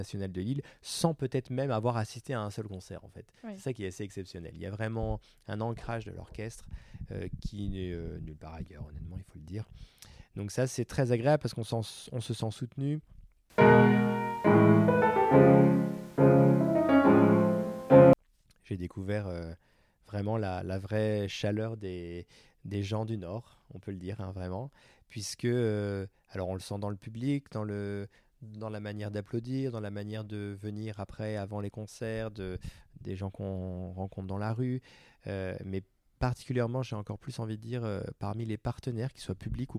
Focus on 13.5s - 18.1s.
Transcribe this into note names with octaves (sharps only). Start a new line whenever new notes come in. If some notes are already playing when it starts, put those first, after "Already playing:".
B2 G#3 A#4
A2 E3 G#3
B4
A4
G4
C#3 F3 G#3
C#3 F3 G#3
E4
D#4
C#4
A2 F3 G#3 C4
C#3 F3 G#3 C4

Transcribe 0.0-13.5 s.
national de Lille sans peut-être même avoir assisté à un seul concert en fait. C'est ça qui est assez exceptionnel. Il y a vraiment un ancrage de l'orchestre euh, qui n'est euh, nulle part ailleurs, honnêtement, il faut le dire. Donc ça c'est très agréable parce qu'on se sent soutenu.